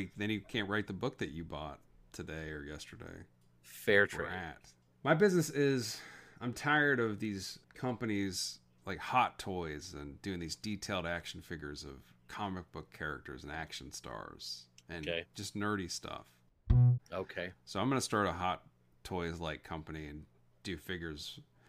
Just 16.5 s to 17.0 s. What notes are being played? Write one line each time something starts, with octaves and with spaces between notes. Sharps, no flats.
B2